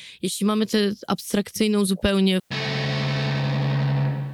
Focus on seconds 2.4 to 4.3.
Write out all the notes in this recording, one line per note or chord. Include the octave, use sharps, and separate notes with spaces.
C#2 A3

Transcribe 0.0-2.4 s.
jeśli mamy tę abstrakcyjną zupełnie